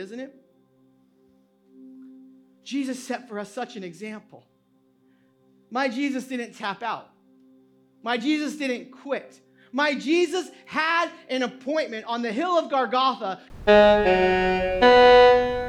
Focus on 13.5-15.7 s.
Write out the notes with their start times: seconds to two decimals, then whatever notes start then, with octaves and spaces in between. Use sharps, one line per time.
13.67 G#3
14.05 F#3
14.82 B3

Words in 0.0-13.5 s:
isn't it? Jesus set for us such an example. My Jesus didn't tap out. My Jesus didn't quit. My Jesus had an appointment on the hill of Golgotha